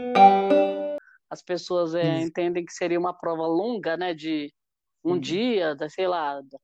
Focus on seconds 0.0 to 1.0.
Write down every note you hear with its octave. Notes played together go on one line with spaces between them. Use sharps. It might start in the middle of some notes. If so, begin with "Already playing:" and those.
Already playing: B3
G3 G5
D4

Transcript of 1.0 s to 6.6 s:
as pessoas é, entendem que seria uma prova longa, né, de um Uhum. dia, da- sei lá,